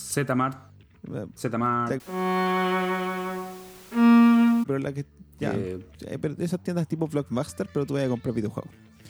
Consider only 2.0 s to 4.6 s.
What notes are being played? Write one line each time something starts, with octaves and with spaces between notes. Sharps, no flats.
F#3
A#3